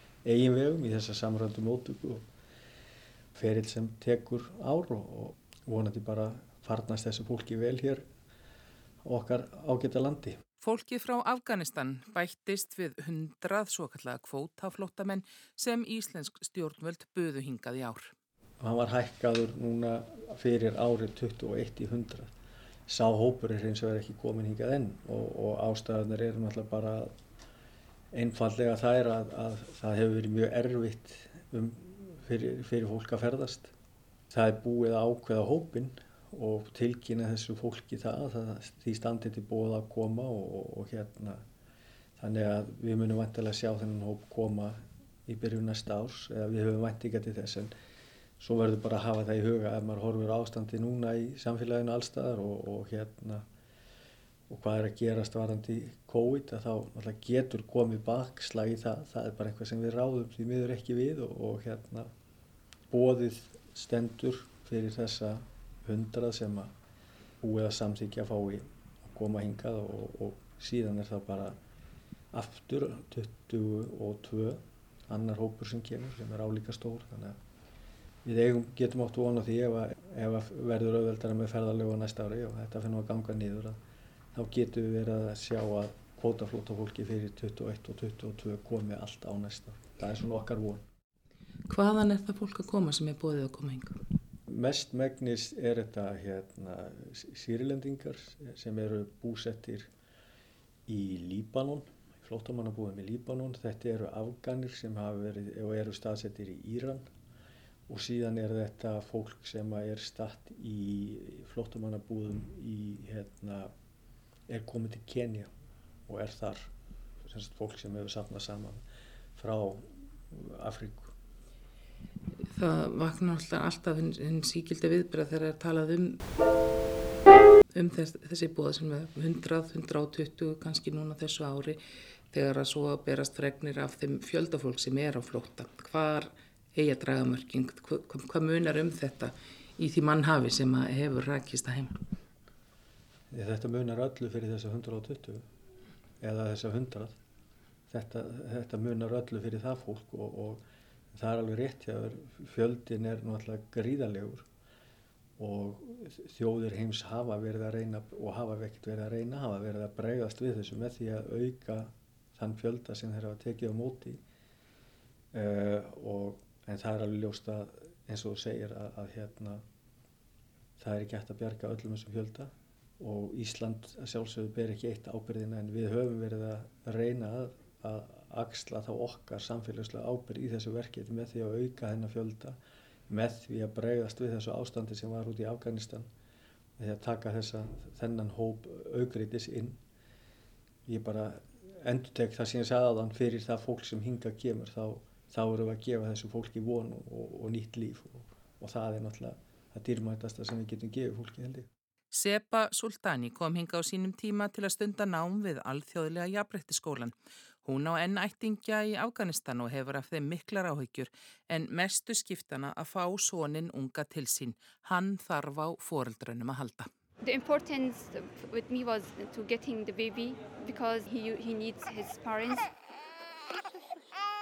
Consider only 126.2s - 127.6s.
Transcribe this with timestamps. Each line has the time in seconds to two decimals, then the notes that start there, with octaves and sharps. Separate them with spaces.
126.38 E4 A4 C5 E5
127.26 G4
127.31 E4 G#4 A4 C5 E5